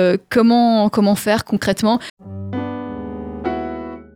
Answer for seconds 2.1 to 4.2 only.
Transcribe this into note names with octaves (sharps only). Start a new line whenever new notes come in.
G2
B3 D4
D#2 G#3
B3 E4 F#4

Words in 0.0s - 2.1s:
Comment, comment faire concrètement?